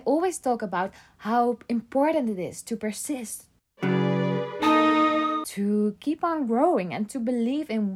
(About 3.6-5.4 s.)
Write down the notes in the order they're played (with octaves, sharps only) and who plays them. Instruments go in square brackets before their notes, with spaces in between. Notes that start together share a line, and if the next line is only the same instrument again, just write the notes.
[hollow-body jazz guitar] C#3 F#3 [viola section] G#4 B4 D5
[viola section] A#3 A4 [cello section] D#4 [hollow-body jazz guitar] A5 [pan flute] D#6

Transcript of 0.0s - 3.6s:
always talk about how important it is to persist,